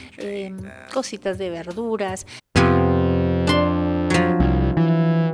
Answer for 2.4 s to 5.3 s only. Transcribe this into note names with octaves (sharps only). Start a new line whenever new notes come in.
F2 C3 F3 B3
D4 C6
F3 F#3
C2
E3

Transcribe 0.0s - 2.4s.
em, cositas de verduras.